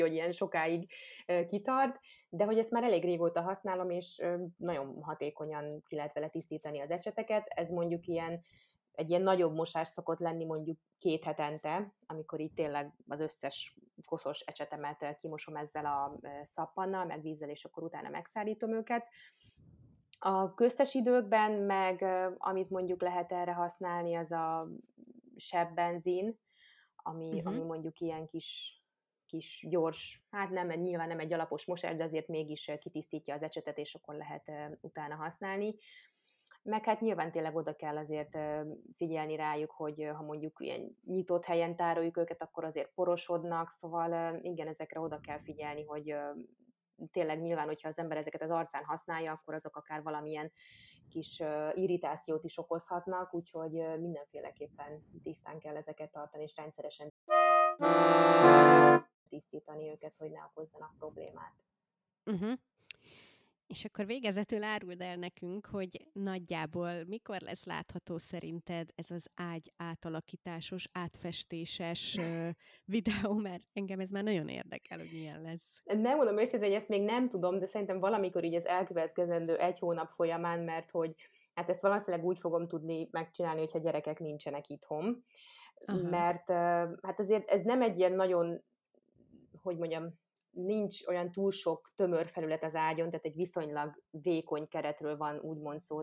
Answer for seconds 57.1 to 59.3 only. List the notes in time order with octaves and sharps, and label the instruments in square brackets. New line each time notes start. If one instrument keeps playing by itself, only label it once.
[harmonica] F4 D#5
E3 F3 D4
[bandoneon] D3 B3 F4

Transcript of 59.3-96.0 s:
tisztítani őket, hogy ne okozzanak problémát. Uh-huh. És akkor végezetül áruld el nekünk, hogy nagyjából mikor lesz látható szerinted ez az ágy átalakításos, átfestéses videó, mert engem ez már nagyon érdekel, hogy milyen lesz. Megmondom őszintén, hogy ezt még nem tudom, de szerintem valamikor így az elkövetkezendő egy hónap folyamán, mert hogy hát ezt valószínűleg úgy fogom tudni megcsinálni, hogyha gyerekek nincsenek itthon. Aha. Mert hát azért ez nem egy ilyen nagyon, hogy mondjam, nincs olyan túl sok tömör felület az ágyon, tehát egy viszonylag vékony keretről van úgymond szó,